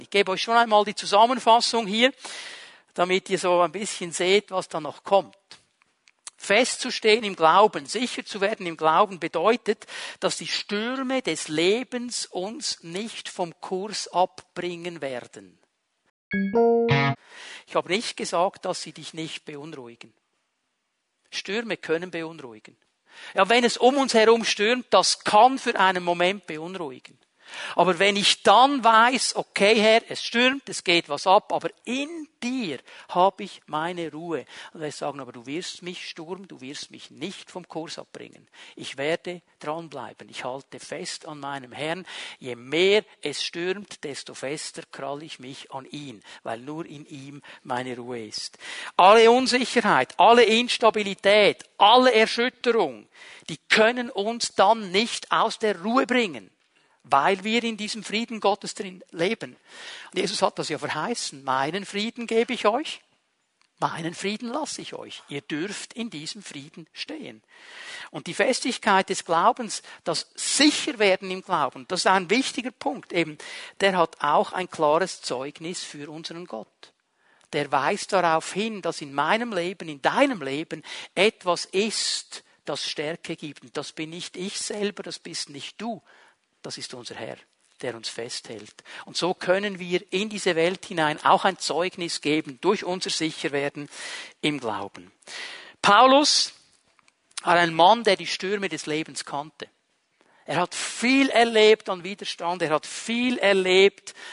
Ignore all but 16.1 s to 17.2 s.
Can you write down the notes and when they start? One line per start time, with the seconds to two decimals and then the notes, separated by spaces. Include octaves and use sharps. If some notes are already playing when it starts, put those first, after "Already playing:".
16.31 G3 G#6 C#7
16.53 A#3 A#4 F5
16.91 C#3